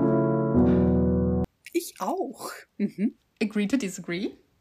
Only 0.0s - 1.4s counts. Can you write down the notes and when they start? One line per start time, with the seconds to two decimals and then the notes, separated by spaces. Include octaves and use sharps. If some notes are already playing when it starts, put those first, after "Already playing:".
Already playing: C#3 F3 A3 C#4 E4
0.54 E2 B2 F#3 B3